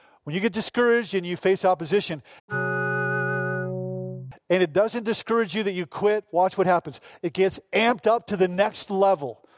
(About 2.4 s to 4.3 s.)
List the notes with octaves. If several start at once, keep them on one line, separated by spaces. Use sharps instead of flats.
C3 F#3 G#4 F#6